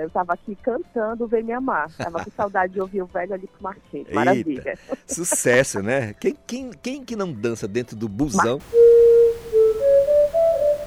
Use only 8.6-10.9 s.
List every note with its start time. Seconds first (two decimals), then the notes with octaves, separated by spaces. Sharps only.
8.73 A#4
9.53 A4
9.80 C#5
10.06 D5
10.33 E5
10.55 C#5
10.59 D5